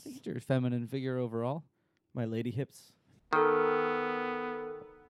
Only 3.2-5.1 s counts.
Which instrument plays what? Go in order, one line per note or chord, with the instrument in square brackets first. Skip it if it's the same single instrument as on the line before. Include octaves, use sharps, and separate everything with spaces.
[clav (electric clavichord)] D#3 [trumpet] B3 [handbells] A4 A#4